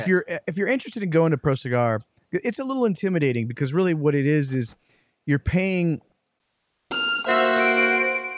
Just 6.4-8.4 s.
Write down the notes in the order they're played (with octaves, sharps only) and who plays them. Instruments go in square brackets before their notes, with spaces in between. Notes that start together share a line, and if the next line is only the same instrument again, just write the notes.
[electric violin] F6
[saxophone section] A#3 F#4 C5 [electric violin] E5 E6
[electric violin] D7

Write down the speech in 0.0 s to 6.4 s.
if you're if you're interested in going to Pro Cigar, it's a little intimidating because really what it is is you're paying